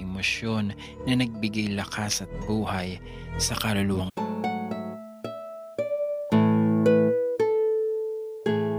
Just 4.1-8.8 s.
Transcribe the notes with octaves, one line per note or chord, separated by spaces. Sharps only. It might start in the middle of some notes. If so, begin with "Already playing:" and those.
G#2 F#3 A3 A5
F#5
E5
E5
D5
A2 E3 A3
B4
A4
A2 E3 A3 G#4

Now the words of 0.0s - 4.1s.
emosyon na nagbigay lakas at buhay sa kaluluwang